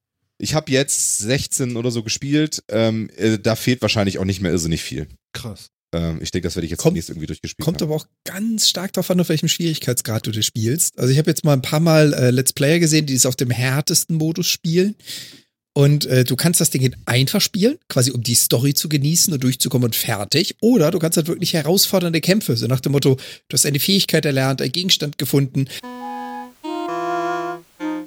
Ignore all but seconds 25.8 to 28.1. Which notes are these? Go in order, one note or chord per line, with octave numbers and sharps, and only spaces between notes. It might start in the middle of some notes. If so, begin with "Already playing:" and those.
B3
G#5
D#4 F4
E3
F3 D#4